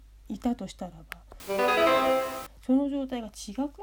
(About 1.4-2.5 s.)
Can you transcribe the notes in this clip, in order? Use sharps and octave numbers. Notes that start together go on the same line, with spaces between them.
G3
B3
G#4
E4
C4